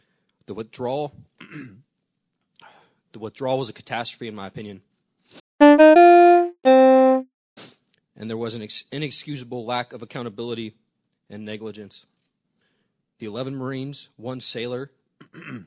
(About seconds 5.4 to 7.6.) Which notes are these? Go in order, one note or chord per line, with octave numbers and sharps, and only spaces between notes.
D4
D#4
F4
C4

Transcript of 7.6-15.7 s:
and there was an ex- inexcusable lack of accountability and negligence. The 11 Marines, one sailor,